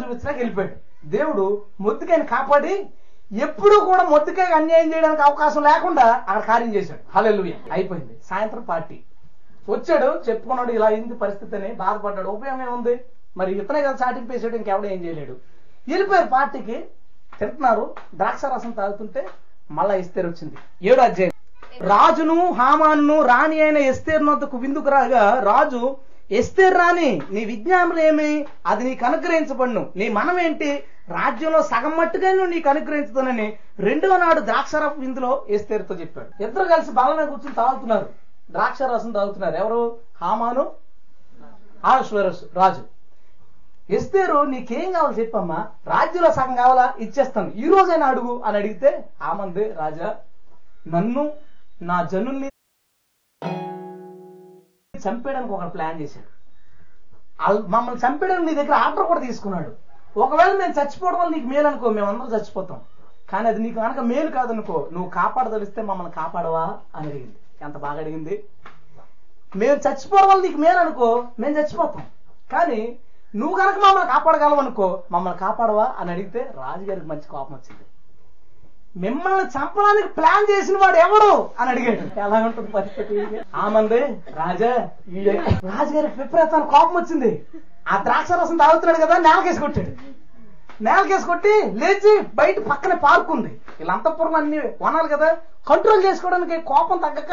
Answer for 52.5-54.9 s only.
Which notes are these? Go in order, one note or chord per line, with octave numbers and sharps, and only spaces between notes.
E3 F#3 G#5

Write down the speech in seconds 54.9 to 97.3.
చంపేయడానికి ఒక ప్లాన్ చేశాడు. మమ్మల్ని చంపేయడానికి నీ దగ్గర ఆర్డర్ కూడా తీసుకున్నాడు. ఒకవేళ మేము చచ్చిపోవడం వల్ల నీకు మేలు అనుకో మేమందరం చచ్చిపోతాం. కానీ అది నీకు కనుక మేలు కాదనుకో నువ్వు కాపాడదలిస్తే మమ్మల్ని కాపాడవా అని అడిగింది. ఎంత బాగా అడిగింది? మేము చచ్చిపోవడం వల్ల నీకు మేలు అనుకో మేము చచ్చిపోతాం. కానీ నువ్వు కనుక మమ్మల్ని కాపాడగలవనుకో మమ్మల్ని కాపాడవా అని అడిగితే రాజుగారికి మంచి కోపం వచ్చింది. మిమ్మల్ని చంపడానికి ప్లాన్ చేసిన వాడు ఎవరు? అని అడిగాడు. ఎలా ఉంటుంది పరిస్థితి? ఆమంది రాజా ఈడే. రాజుగారికి విపరీతాన్ని కోపం వచ్చింది. ఆ ద్రాక్ష రసం తాగుతున్నాడు కదా నేలకేసి కొట్టాడు. నేలకేసి కొట్టి లేచి బయట పక్కనే పార్క్ ఉంది. వీళ్ళ అంతఃపురం అన్ని వనాలి కదా కంట్రోల్ చేసుకోవడానికి కోపం తగ్గక